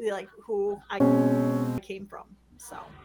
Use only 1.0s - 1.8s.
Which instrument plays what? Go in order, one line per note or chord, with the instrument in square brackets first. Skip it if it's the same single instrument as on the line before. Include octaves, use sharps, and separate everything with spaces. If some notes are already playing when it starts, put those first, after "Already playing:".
Already playing: [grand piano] B2 G#3 C4 [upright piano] C#4